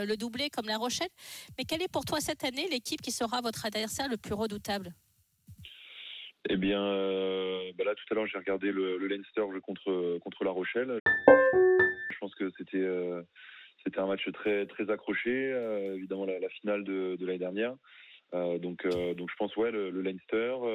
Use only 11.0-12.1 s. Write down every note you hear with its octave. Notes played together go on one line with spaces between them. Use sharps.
A6
C5
F#4
A6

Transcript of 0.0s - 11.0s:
le doublé comme La Rochelle. Mais quelle est pour toi cette année l'équipe qui sera votre adversaire le plus redoutable? Eh bien, euh, bah là tout à l'heure j'ai regardé le, Leinster contre contre La Rochelle.